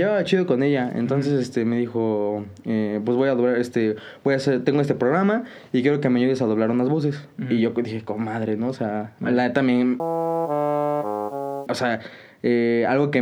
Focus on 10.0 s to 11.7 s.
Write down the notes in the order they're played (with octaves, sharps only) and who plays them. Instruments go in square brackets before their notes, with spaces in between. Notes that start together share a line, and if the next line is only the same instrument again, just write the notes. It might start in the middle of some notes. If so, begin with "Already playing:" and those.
Already playing: [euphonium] E3
D3
G#2
C#3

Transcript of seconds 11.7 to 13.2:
o sea, eh, algo que